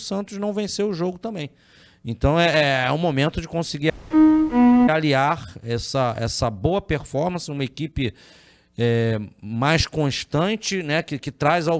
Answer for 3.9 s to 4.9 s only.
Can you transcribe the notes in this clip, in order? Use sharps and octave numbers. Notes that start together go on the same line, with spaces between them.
D#4
B3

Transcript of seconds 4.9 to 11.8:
aliar essa, essa boa performance, uma equipe é, mais constante, né, que, que traz ao